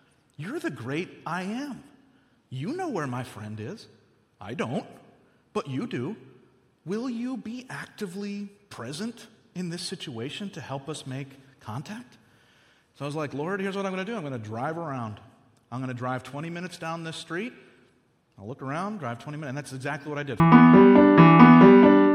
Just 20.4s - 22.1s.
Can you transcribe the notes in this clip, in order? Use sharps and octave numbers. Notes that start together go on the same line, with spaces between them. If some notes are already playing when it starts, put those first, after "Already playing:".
Already playing: E3
B3
G3
D4
E3
B3
G3
D4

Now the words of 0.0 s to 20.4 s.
you're the great I am. You know where my friend is. I don't, but you do. Will you be actively present in this situation to help us make contact? So I was like, Lord, here's what I'm going to do I'm going to drive around. I'm going to drive 20 minutes down this street. I'll look around, drive 20 minutes. And that's exactly what I did.